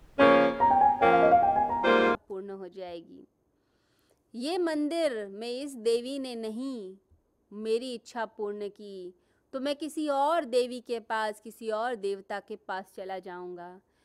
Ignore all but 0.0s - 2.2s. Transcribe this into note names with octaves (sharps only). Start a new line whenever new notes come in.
C#3 F3 A#3 C#4 C#6
A#5
G5
G#5
F3 A#3 C#4 G5
F5
D#5
F5
G5
G#5
A#5
G#2 G3 A#3 F4 C5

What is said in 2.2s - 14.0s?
पूर्ण हो जाएगी। ये मंदिर में इस देवी ने नहीं, मेरी इच्छा पूर्ण की तो मैं किसी और देवी के पास, किसी और देवता के पास चला जाऊँगा।